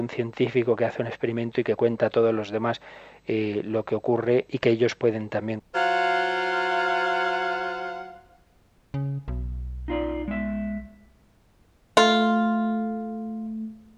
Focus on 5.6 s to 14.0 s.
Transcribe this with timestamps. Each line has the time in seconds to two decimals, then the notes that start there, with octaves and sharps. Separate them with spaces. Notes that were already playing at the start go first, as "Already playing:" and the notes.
5.74 F#3 F4 C5 F5 F#5
8.94 C#3
9.28 B1
9.88 D#4 F4 D5
10.28 G#3 E5
11.97 A3 F4